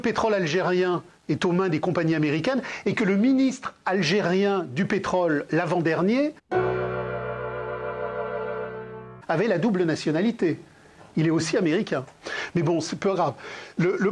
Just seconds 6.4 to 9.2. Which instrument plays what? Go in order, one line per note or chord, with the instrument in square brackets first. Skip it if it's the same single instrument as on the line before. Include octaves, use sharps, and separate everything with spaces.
[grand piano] B1 C5 [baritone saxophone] A3 [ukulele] F#4 [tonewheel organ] B4 D5 F5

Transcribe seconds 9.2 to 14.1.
avait la double nationalité. Il est aussi américain. Mais bon, c'est peu grave. Le,